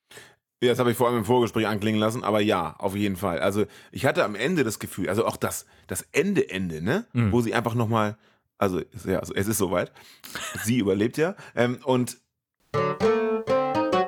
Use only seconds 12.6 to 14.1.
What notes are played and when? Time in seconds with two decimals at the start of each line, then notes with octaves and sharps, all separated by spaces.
12.74 D3 F#3
13.00 G3 A3 A#3
13.47 D3 C4
13.75 D#4
13.92 F#3 F#4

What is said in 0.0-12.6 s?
Ja, das habe ich vor allem im Vorgespräch anklingen lassen, aber ja, auf jeden Fall. Also ich hatte am Ende das Gefühl, also auch das, das Ende, Ende, ne? Mhm. Wo sie einfach nochmal, also, ja, also es ist soweit. sie überlebt ja. Ähm, und